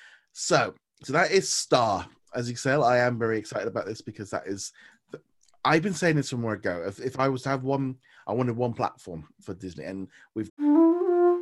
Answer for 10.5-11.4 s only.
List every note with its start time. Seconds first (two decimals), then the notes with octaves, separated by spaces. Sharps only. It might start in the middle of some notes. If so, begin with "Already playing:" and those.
10.60 D4
10.75 E4
10.92 F4
11.01 G4
11.07 F4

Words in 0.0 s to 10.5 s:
So, so that is Star. As you say, I am very excited about this because that is. I've been saying this from where ago. If, if I was to have one, I wanted one platform for Disney, and we've